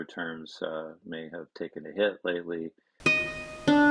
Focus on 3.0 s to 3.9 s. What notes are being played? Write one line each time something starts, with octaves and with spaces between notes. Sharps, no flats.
D#5
D4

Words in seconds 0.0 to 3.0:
terms uh, may have taken a hit lately.